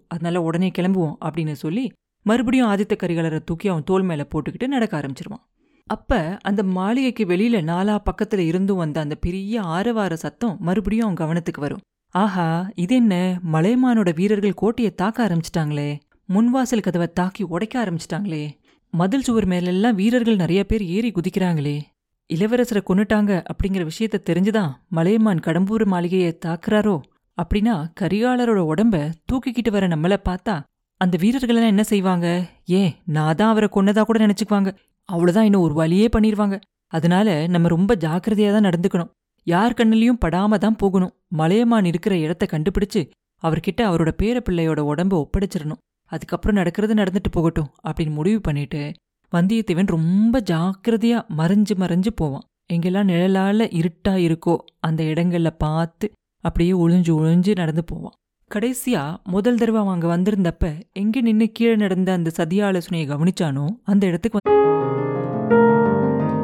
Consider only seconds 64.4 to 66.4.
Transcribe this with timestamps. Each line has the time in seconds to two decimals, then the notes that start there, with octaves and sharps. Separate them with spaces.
64.45 C#4 G#4
64.64 D#3
64.81 C3
64.98 D4
65.15 F3
65.33 A2
65.50 A3 A#4
65.68 D3
65.85 G2
66.03 C4
66.19 D#3